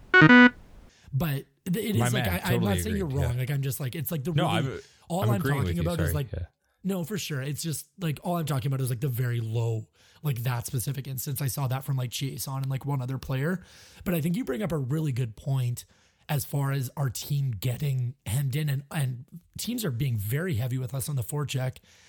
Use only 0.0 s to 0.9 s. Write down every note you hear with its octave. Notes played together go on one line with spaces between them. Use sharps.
F#4
D#3
B3